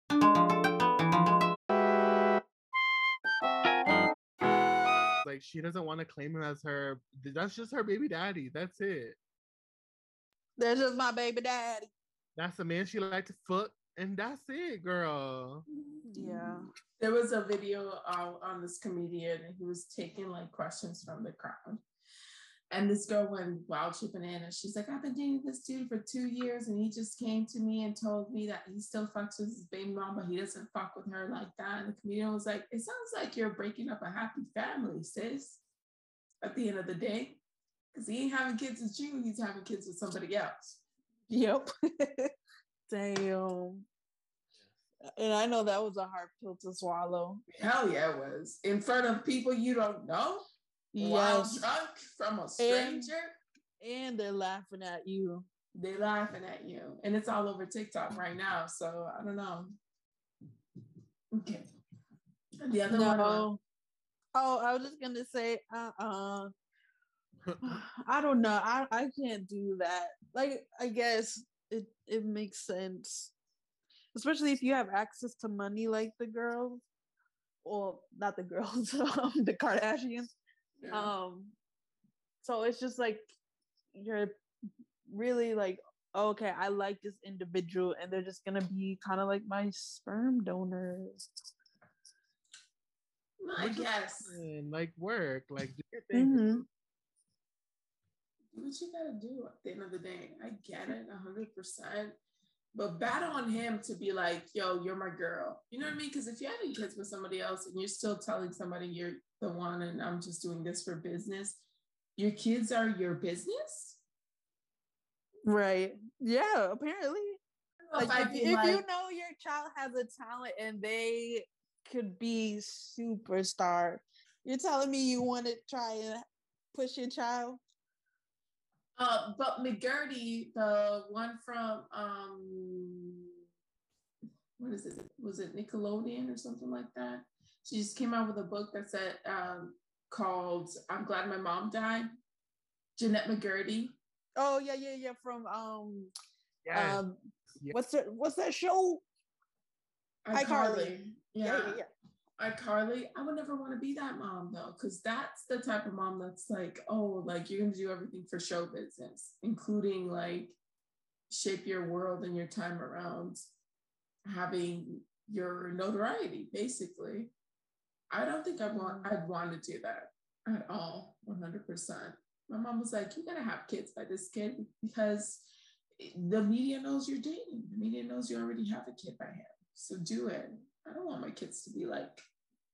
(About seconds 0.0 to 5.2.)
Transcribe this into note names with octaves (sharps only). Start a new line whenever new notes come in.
D4
G#3
F3
A4
G5
B3
E3
F3
G#3
E5
G#3 F#4 G4 B4 E5
C6
A5 G6
C4 F#4 E5
F4 A#4 G#5
G2 F3 D4 D#4 A4 C7
B2 E3 G#3 F#5
E5 D#6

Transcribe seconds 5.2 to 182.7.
Like she doesn't want to claim him as her that's just her baby daddy. That's it. That's just my baby daddy. That's the man she liked to fuck and that's it, girl. Yeah. There was a video uh, on this comedian, and he was taking like questions from the crowd. And this girl went wild chipping in, and She's like, I've been dating this dude for two years, and he just came to me and told me that he still fucks with his baby mom, but he doesn't fuck with her like that. And the comedian was like, It sounds like you're breaking up a happy family, sis. At the end of the day, because he ain't having kids with you, he's having kids with somebody else. Yep. Damn. And I know that was a hard pill to swallow. Hell yeah, it was. In front of people you don't know. Yes. drunk from a stranger. And, and they're laughing at you. They're laughing at you. And it's all over TikTok right now. So I don't know. Okay. The other no. one. Oh, I was just gonna say, uh uh I don't know. I, I can't do that. Like, I guess it it makes sense, especially if you have access to money like the girls, or not the girls, um, the Kardashians. Yeah. Um, so it's just like you're really like, okay, I like this individual, and they're just gonna be kind of like my sperm donors. I guess. Like work, like do your thing. Mm-hmm do what you gotta do at the end of the day. I get it 100%. But bad on him to be like, yo, you're my girl. You know what I mean? Because if you're having kids with somebody else and you're still telling somebody you're the one and I'm just doing this for business, your kids are your business? Right. Yeah, apparently. Like if, if like, you know your child has a talent and they could be superstar, you're telling me you want to try and push your child? Uh, but McCurdy, the one from um, what is it? Was it Nickelodeon or something like that? She just came out with a book that said um, called "I'm Glad My Mom Died." Jennette McCurdy. Oh yeah, yeah, yeah. From um, yeah. um, yeah. what's that? What's that show? iCarly. Yeah. yeah, yeah, yeah iCarly, I would never want to be that mom though, because that's the type of mom that's like, oh, like you're gonna do everything for show business, including like shape your world and your time around having your notoriety, basically. I don't think I want I'd want mm-hmm. to do that at all, 100%. My mom was like, you gotta have kids by this kid because the media knows you're dating. The media knows you already have a kid by him. So do it. I don't want my kids to be like